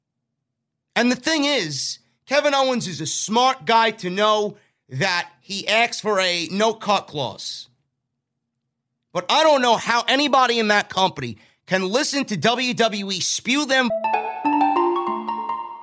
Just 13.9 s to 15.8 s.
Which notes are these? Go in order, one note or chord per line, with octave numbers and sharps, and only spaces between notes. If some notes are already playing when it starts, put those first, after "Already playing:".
Already playing: A3 E5
A5
A4 F#5 G#5
D4 A5
A#5
G5 A5
F4 A#5 C6
C#6
A3 A#5 C6
A#5 C6
A4
A#5 C6